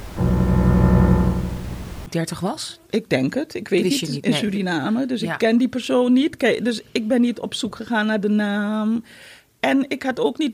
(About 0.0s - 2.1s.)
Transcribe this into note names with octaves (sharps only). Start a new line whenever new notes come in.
F1 B1